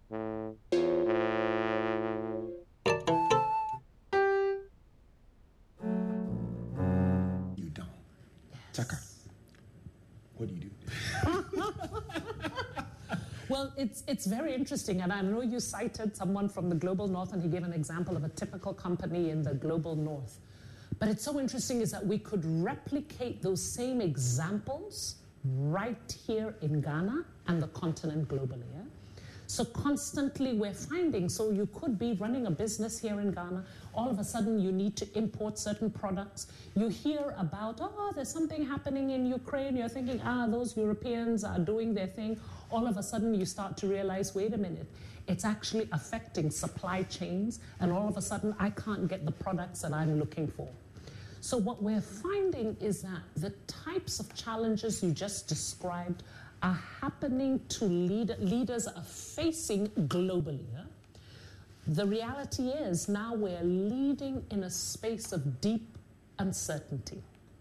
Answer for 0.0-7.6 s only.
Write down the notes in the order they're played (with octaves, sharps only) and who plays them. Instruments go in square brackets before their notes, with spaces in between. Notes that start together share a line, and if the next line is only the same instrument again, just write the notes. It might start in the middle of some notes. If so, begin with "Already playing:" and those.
[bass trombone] A2
[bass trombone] E2 [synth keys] F4 C5 C#5
[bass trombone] A2
[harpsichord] F#2 D5 A5
[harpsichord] E3 [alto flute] A5
[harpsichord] C4 A4
[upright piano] G4
[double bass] F#3 A3
A#1
F#2 C3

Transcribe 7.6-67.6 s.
you down. Taka, what do you do? Well, it's, it's very interesting, and I know you cited someone from the global north, and he gave an example of a typical company in the global north. But it's so interesting is that we could replicate those same examples right here in Ghana and the continent globally. yeah? So constantly we're finding, so you could be running a business here in Ghana. All of a sudden you need to import certain products. You hear about, oh, there's something happening in Ukraine. You're thinking, ah, those Europeans are doing their thing. All of a sudden you start to realize, wait a minute, it's actually affecting supply chains. And all of a sudden I can't get the products that I'm looking for. So, what we're finding is that the types of challenges you just described are happening to lead, leaders are facing globally. The reality is now we're leading in a space of deep uncertainty.